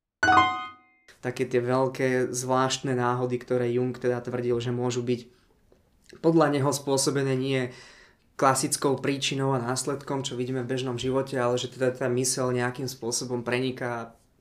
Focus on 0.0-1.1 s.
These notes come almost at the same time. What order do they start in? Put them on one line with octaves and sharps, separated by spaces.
F#6 F#5 D#6 C6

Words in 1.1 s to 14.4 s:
také tie veľké zvláštne náhody, ktoré Jung teda tvrdil, že môžu byť podľa neho spôsobené nie klasickou príčinou a následkom, čo vidíme v bežnom živote, ale že teda tá mysel nejakým spôsobom preniká